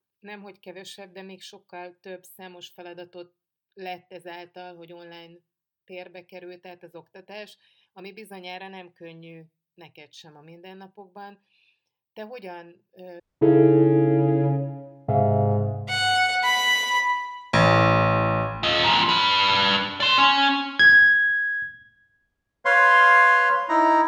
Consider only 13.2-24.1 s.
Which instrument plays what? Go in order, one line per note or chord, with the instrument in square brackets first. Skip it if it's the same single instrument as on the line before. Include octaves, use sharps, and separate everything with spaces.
[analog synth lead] C#3 [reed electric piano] D#4 E4 A4
[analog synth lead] G#2 [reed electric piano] C3 E5 F5
[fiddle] F#5
B5
[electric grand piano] A1
[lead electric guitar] F4 D#5
G#2 F3
D4 B4
D5 C6
C#4
[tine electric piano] G#6
[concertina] B4 C#5 F5 C6
D#4 E4 A#5